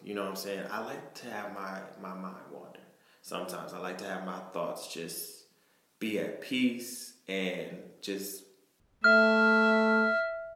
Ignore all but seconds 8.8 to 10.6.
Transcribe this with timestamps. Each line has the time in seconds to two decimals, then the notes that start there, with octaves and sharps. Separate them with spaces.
9.04 A3 E5 F6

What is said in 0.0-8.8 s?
You know what I'm saying? I like to have my my mind wander. Sometimes I like to have my thoughts just be at peace and just